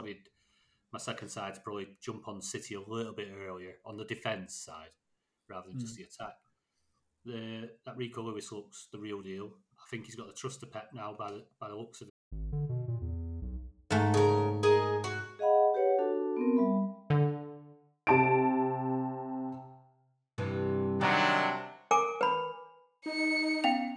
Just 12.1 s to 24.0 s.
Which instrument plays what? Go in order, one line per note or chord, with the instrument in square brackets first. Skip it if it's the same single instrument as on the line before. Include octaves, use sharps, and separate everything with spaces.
[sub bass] G#1
D3
B2
A#2
E2
B1
[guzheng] G#2 A3
[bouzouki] C#3 A#4
G#4 A#4 D#5
F#4
[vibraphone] G#4 D#5 F5 F#5 B5
G4 B4 C#5 F#5
D4 F#4 A4 A5
B3 C4 A#4
G3 E5 B5
[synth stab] D3
[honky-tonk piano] C3 A5 D7
[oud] G2 C3 E3
[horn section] C3 F#3 D4 [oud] D#3
[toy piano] A#4 G#5 D6
B4 B5
[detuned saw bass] D#4 [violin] C#7
[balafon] B3 C#4 [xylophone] F5 G5 F7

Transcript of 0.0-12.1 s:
wanted my second side to probably jump on City a little bit earlier on the defence side rather than just the attack. The that Rico Lewis looks the real deal. I think he's got the trust of Pep now by the, by the looks of